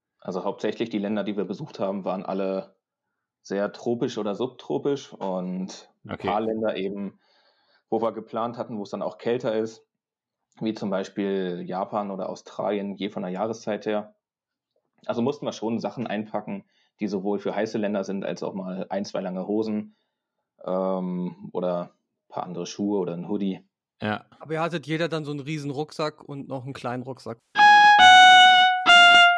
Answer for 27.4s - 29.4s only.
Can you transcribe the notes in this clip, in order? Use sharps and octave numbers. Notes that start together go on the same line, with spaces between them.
G#5
F#5
F5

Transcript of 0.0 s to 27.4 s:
Also hauptsächlich die Länder, die wir besucht haben, waren alle sehr tropisch oder subtropisch und ein Okay. paar Länder eben, wo wir geplant hatten, wo es dann auch kälter ist, wie zum Beispiel Japan oder Australien, je von der Jahreszeit her. Also mussten wir schon Sachen einpacken, die sowohl für heiße Länder sind, als auch mal ein, zwei lange Hosen ähm, oder ein paar andere Schuhe oder ein Hoodie. Ja, Aber ihr hattet jeder dann so einen riesen Rucksack und noch einen kleinen Rucksack